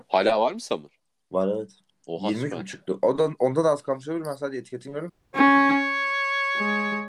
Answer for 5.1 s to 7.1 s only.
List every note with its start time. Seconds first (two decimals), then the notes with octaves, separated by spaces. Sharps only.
5.35 C#4 C#5
6.57 G#3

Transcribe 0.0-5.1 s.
Hala var mı Samur? Var evet. Oha süper. 23,5'tu. O da, onda da az kalmış olabilir. Ben sadece etiketini gördüm.